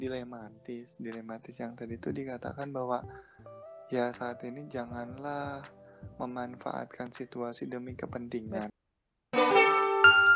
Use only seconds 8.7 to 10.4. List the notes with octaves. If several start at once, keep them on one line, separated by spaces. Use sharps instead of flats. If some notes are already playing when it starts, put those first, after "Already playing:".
A#3 D4 B4
G4 A4
F6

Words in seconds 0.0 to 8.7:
Dilematis, dilematis yang tadi itu dikatakan bahwa ya saat ini janganlah memanfaatkan situasi demi kepentingan.